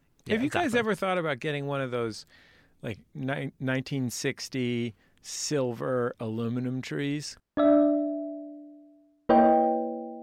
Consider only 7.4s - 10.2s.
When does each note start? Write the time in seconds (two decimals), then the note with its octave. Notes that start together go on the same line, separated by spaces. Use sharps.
7.57 D4 D5 E5
9.29 A#3 E4 B4 C#5 D#5 G5